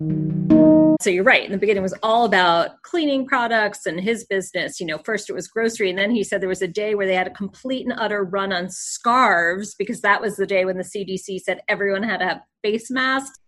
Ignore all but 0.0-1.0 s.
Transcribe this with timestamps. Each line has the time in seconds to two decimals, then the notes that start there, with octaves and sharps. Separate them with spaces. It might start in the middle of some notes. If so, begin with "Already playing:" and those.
Already playing: D#3
0.10 F#3
0.30 D#3
0.50 A#3 D#4
0.71 D#3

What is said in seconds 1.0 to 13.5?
So you're right. In the beginning, it was all about cleaning products and his business. You know, first it was grocery, and then he said there was a day where they had a complete and utter run on scarves because that was the day when the CDC said everyone had to have face masks.